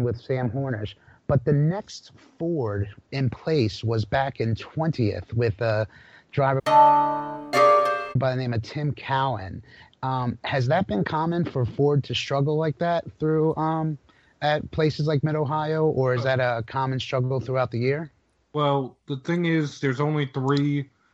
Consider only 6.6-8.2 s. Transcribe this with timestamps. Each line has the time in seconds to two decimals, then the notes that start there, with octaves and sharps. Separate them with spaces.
6.66 A2 D3 D#5 A5
7.53 G4 G#4 A#4 C#5 D5 F5
7.85 C5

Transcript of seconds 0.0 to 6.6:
with Sam Hornish, but the next Ford in place was back in 20th with a driver